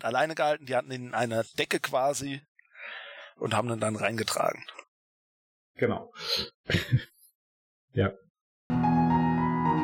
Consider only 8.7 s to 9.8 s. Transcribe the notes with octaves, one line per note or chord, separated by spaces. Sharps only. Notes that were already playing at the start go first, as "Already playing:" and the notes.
Already playing: E2 B2
G#5
A#5
B5
D#3 A#5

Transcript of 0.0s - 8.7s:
alleine gehalten. Die hatten ihn in einer Decke quasi und haben ihn dann reingetragen. Genau. ja.